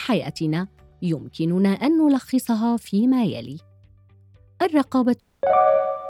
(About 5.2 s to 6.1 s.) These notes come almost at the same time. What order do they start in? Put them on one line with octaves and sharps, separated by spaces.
C#5 F#5 D#5 D6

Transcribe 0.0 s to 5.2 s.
حياتنا يمكننا أن نلخصها فيما يلي. الرقابة